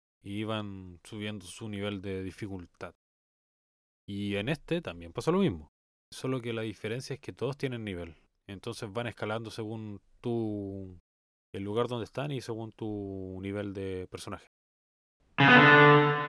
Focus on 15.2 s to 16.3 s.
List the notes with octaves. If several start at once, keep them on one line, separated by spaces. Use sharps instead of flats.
C#3
B3
D3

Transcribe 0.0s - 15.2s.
Y iban subiendo su nivel de dificultad. Y en este también pasa lo mismo. Solo que la diferencia es que todos tienen nivel. Entonces van escalando según tu el lugar donde están y según tu nivel de personaje.